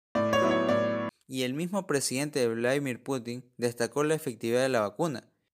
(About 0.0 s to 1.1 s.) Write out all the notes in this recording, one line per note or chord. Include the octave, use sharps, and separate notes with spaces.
A2 D5
C#5
F#3 B3 E4
C#5
A2 D5